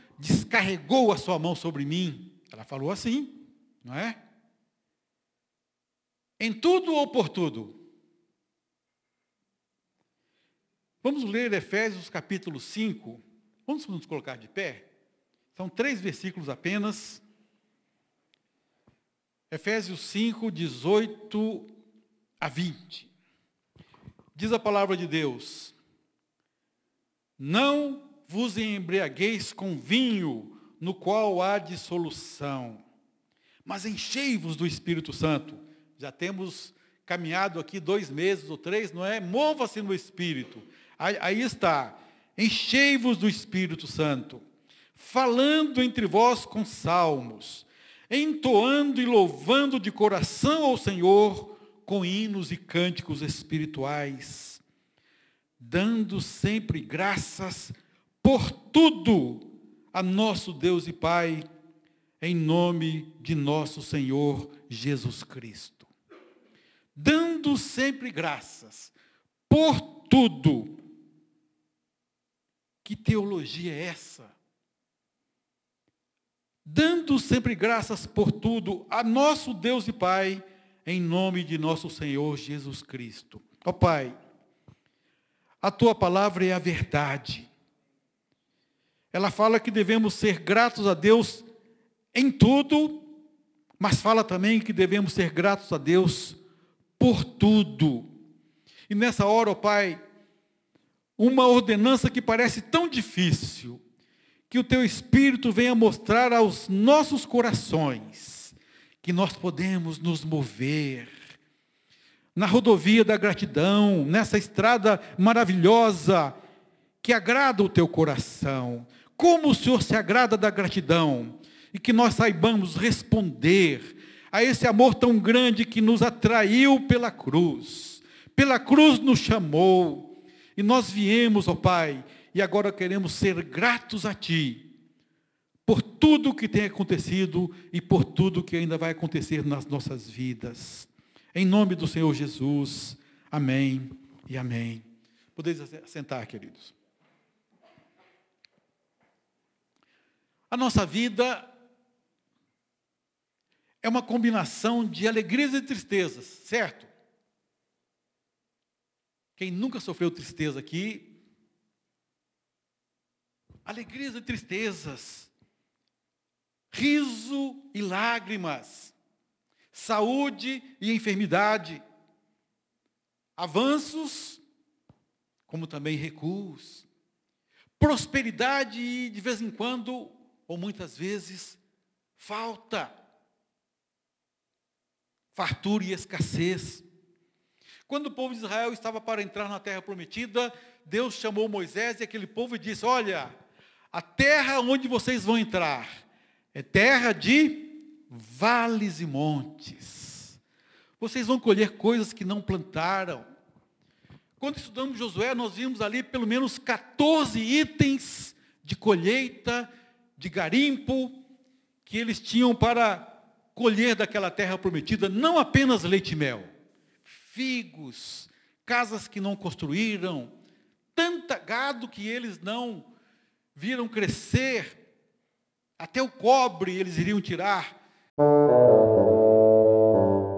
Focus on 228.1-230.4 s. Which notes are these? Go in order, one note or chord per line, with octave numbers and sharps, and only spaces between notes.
D3
B2
A2
A2
G2
A2
A2
G2